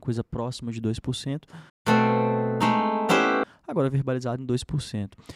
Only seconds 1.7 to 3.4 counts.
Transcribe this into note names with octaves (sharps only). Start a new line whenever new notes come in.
B2 A3 C4
G#3 A3 D#4
B3 C#4 E4 G4 C5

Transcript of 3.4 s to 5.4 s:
agora verbalizado em 2%.